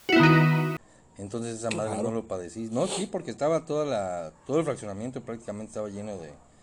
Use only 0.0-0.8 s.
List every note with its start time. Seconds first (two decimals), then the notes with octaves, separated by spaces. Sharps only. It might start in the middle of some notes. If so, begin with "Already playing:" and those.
0.09 F#4
0.12 E4
0.16 B3
0.20 D#3
0.23 D#4